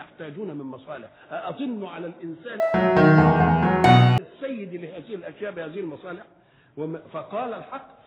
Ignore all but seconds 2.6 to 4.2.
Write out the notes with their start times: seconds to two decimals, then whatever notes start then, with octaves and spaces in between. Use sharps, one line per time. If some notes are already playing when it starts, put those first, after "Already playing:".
Already playing: E5
2.74 F#3
2.96 D#3
3.18 E2
3.40 E2
3.62 F#3
3.84 B2 F#5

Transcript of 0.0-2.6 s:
يحتاجون من مصالح أطن على الإنسان